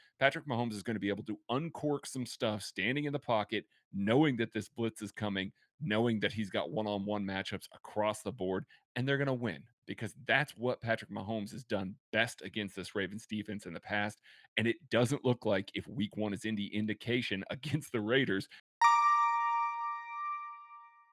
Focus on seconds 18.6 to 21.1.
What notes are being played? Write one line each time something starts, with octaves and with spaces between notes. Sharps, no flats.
A#5 D6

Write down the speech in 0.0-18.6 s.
Patrick Mahomes is going to be able to uncork some stuff standing in the pocket, knowing that this blitz is coming, knowing that he's got one on one matchups across the board, and they're going to win because that's what Patrick Mahomes has done best against this Ravens defense in the past. And it doesn't look like if week one is any indication against the Raiders